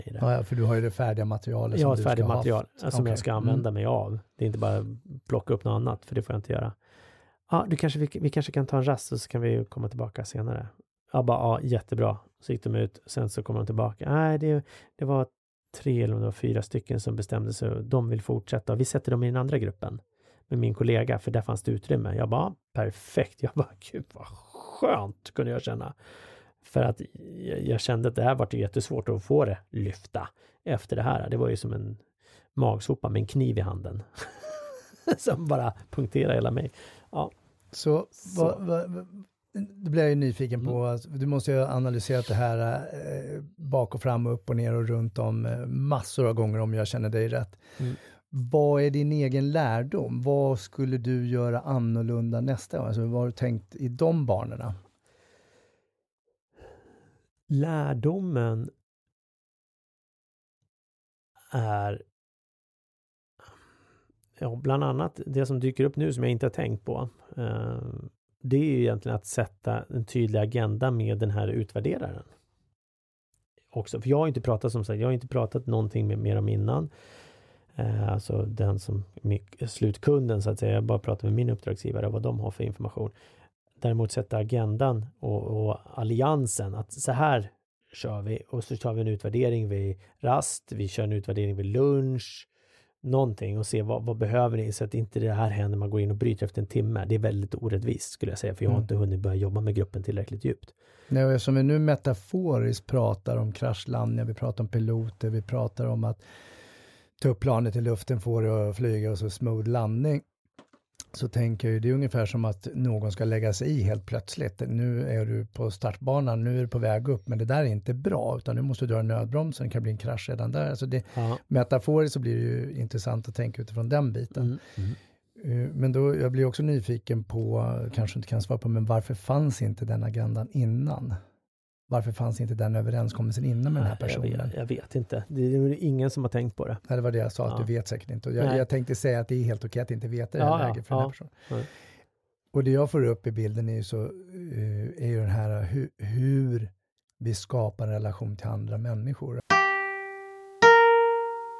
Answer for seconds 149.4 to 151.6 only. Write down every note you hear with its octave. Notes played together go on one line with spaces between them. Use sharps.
G4
A#4